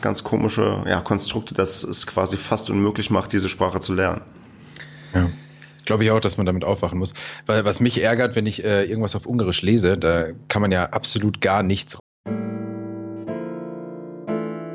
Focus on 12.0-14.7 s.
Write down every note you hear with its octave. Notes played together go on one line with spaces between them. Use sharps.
A2 G3 A#3
D3 F3 A#3 E4
E3 A3 D4 F4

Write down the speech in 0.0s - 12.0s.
ganz komische ja, Konstrukte, dass es quasi fast unmöglich macht, diese Sprache zu lernen. Ja. Glaube ich auch, dass man damit aufwachen muss. Weil was mich ärgert, wenn ich äh, irgendwas auf Ungarisch lese, da kann man ja absolut gar nichts